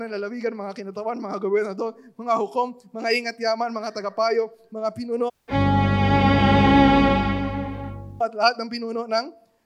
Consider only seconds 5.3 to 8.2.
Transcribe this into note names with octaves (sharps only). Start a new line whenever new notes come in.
G1 C#2 C#4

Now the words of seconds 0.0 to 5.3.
ng lalawigan, mga kinatawan, mga gobernador, mga hukom, mga ingat yaman, mga tagapayo, mga pinuno